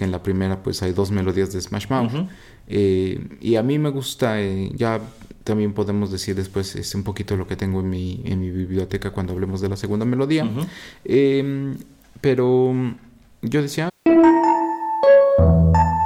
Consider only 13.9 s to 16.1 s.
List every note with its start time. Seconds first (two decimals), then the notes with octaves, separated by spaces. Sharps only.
14.06 E4
14.24 A#5
14.43 A5
15.03 C#5
15.38 E2
15.74 A5